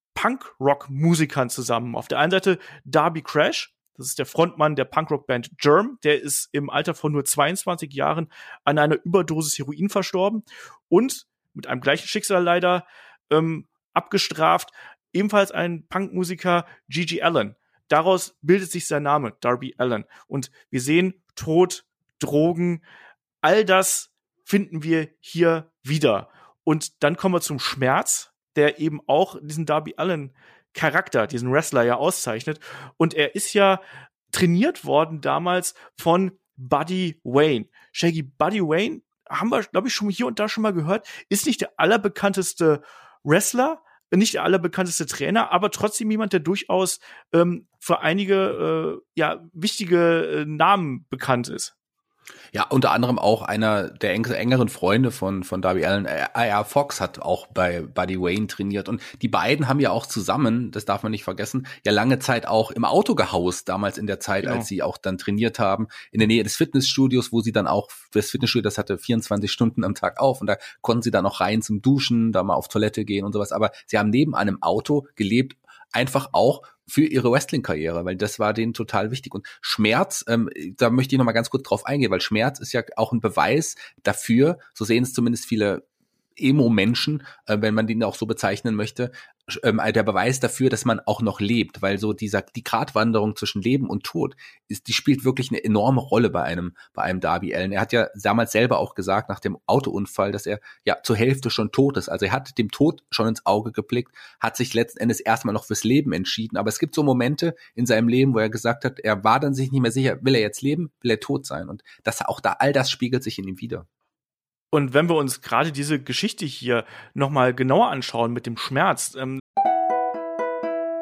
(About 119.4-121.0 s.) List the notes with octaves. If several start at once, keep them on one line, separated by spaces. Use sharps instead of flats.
G5
E4 F#5
B4
E4
B4
E4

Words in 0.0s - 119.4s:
Punk-Rock-Musikern zusammen. Auf der einen Seite Darby Crash, das ist der Frontmann der Punkrock-Band Germ. Der ist im Alter von nur 22 Jahren an einer Überdosis Heroin verstorben und mit einem gleichen Schicksal leider ähm, abgestraft. Ebenfalls ein Punkmusiker Gigi Allen. Daraus bildet sich sein Name, Darby Allen. Und wir sehen Tod, Drogen, all das finden wir hier wieder. Und dann kommen wir zum Schmerz, der eben auch diesen Darby Allen Charakter, diesen Wrestler ja auszeichnet. Und er ist ja trainiert worden damals von Buddy Wayne. Shaggy Buddy Wayne haben wir, glaube ich, schon hier und da schon mal gehört, ist nicht der allerbekannteste Wrestler, nicht der allerbekannteste Trainer, aber trotzdem jemand, der durchaus ähm, für einige äh, ja wichtige äh, Namen bekannt ist. Ja, unter anderem auch einer der engeren Freunde von, von Darby Allen, R. Fox, hat auch bei Buddy Wayne trainiert. Und die beiden haben ja auch zusammen, das darf man nicht vergessen, ja lange Zeit auch im Auto gehaust, damals in der Zeit, genau. als sie auch dann trainiert haben, in der Nähe des Fitnessstudios, wo sie dann auch, das Fitnessstudio, das hatte 24 Stunden am Tag auf und da konnten sie dann auch rein zum Duschen, da mal auf Toilette gehen und sowas. Aber sie haben neben einem Auto gelebt einfach auch für ihre Wrestling-Karriere, weil das war denen total wichtig. Und Schmerz, ähm, da möchte ich noch mal ganz kurz drauf eingehen, weil Schmerz ist ja auch ein Beweis dafür, so sehen es zumindest viele Emo-Menschen, äh, wenn man den auch so bezeichnen möchte, ähm, der Beweis dafür, dass man auch noch lebt, weil so dieser die Gratwanderung zwischen Leben und Tod ist, die spielt wirklich eine enorme Rolle bei einem bei einem Darby Allen. Er hat ja damals selber auch gesagt nach dem Autounfall, dass er ja zur Hälfte schon tot ist. Also er hat dem Tod schon ins Auge geblickt, hat sich letzten Endes erstmal noch fürs Leben entschieden. Aber es gibt so Momente in seinem Leben, wo er gesagt hat, er war dann sich nicht mehr sicher, will er jetzt leben, will er tot sein. Und das auch da all das spiegelt sich in ihm wieder. Und wenn wir uns gerade diese Geschichte hier nochmal genauer anschauen mit dem Schmerz, ähm,